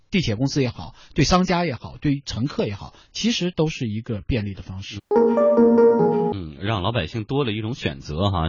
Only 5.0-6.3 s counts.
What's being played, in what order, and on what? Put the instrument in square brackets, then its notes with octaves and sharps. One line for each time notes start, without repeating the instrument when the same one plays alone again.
[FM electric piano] G#4
[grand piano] A#3 [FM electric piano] A#4
[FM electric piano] D5
[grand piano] A#3 [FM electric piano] A#4
[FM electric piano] A#4
[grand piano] F3 [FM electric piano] G#4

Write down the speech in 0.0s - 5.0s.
地铁公司也好，对商家也好，对乘客也好，其实都是一个便利的方式。